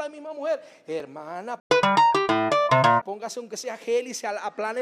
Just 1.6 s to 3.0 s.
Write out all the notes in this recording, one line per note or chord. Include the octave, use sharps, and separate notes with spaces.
B4
G3
A#5
G4
A2
D5
C3
A#2